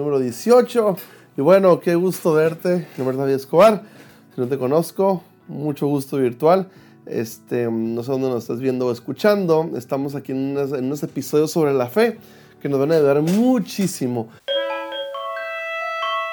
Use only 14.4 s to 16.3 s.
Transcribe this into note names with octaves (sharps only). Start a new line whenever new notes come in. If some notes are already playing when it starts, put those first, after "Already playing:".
C#5
E4
A5
C#5
E5 C#6
G6
E6
F5
C#6